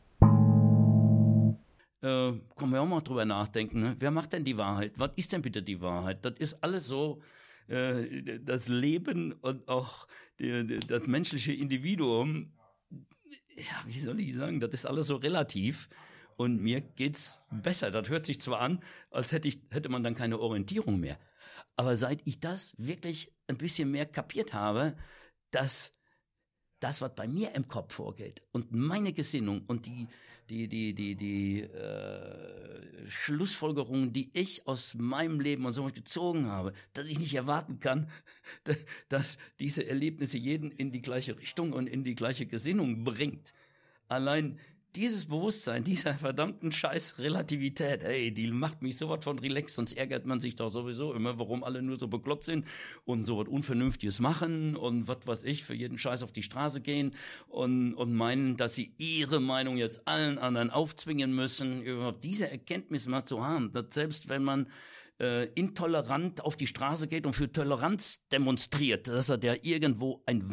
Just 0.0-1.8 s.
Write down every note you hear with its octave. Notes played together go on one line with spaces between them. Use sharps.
A2 D#3 G#3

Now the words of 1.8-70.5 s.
Äh, können wir auch mal drüber nachdenken. Ne? Wer macht denn die Wahrheit? Was ist denn bitte die Wahrheit? Das ist alles so, äh, das Leben und auch das menschliche Individuum, ja, wie soll ich sagen, das ist alles so relativ. Und mir geht's besser. Das hört sich zwar an, als hätte ich, hätte man dann keine Orientierung mehr. Aber seit ich das wirklich ein bisschen mehr kapiert habe, dass das, was bei mir im Kopf vorgeht und meine Gesinnung und die, die, die, die, die äh, Schlussfolgerungen, die ich aus meinem Leben und so gezogen habe, dass ich nicht erwarten kann, dass diese Erlebnisse jeden in die gleiche Richtung und in die gleiche Gesinnung bringt. Allein dieses Bewusstsein, dieser verdammten Scheiß Relativität, hey, die macht mich so was von relaxed, sonst ärgert man sich doch sowieso immer, warum alle nur so bekloppt sind und so was Unvernünftiges machen und was weiß ich, für jeden Scheiß auf die Straße gehen und, und meinen, dass sie ihre Meinung jetzt allen anderen aufzwingen müssen, überhaupt diese Erkenntnis mal zu haben, dass selbst wenn man äh, intolerant auf die Straße geht und für Toleranz demonstriert, dass er der irgendwo ein